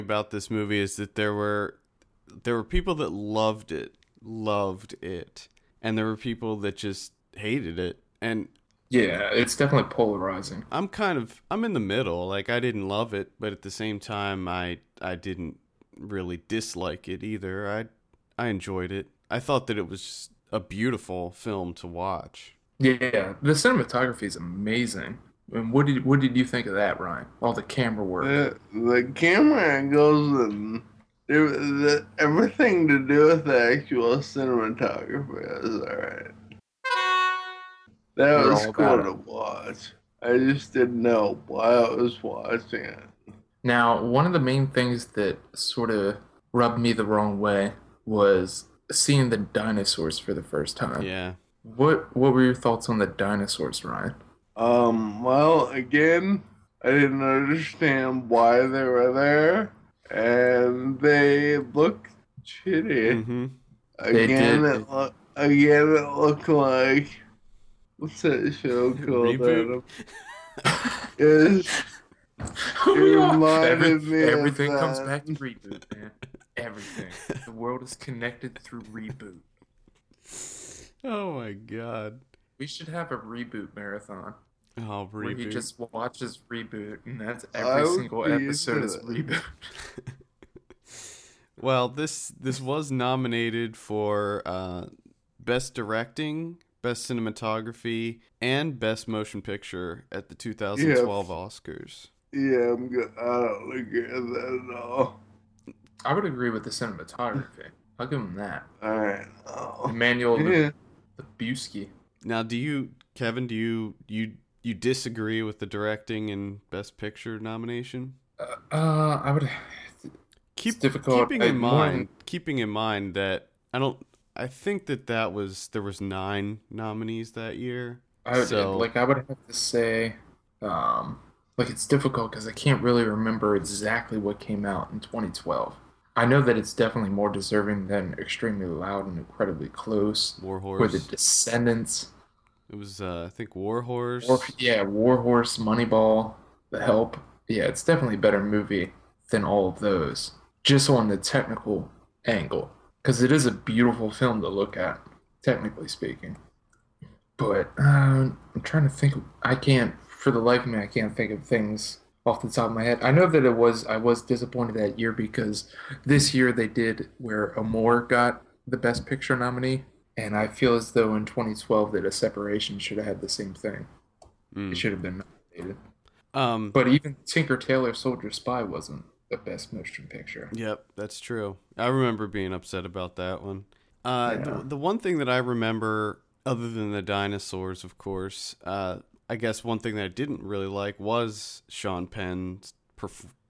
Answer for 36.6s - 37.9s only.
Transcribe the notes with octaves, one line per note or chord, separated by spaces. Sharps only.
C5
B4
F#4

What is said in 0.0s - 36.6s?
about this movie is that there were there were people that loved it, loved it, and there were people that just hated it. And Yeah, it's definitely polarizing. I'm kind of I'm in the middle. Like I didn't love it, but at the same time I I didn't really dislike it either. I I enjoyed it. I thought that it was a beautiful film to watch. Yeah, the cinematography is amazing. And what did what did you think of that, Ryan? All the camera work. The, the camera angles and it the, everything to do with the actual cinematography was alright.